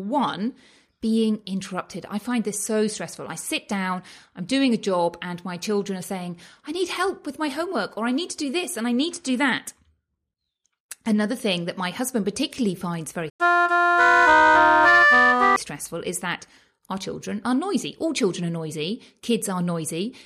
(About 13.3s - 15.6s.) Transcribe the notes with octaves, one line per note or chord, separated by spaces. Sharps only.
F4
F4
B4
D#4
F4
D5
B3
G4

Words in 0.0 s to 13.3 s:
one, being interrupted. I find this so stressful. I sit down, I'm doing a job, and my children are saying, I need help with my homework, or I need to do this, and I need to do that. Another thing that my husband particularly finds very